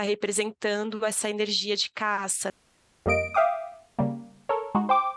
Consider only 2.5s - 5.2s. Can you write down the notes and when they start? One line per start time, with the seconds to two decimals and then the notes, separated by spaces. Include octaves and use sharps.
3.06 F2 G3 A#3 D#5 D7
3.34 E5 F5 G5 D6 D#6
3.99 C#3 G3 A#3
4.49 A4 A#4 C#5
4.75 G#3 D#4 F#4
4.89 C5 G5 D6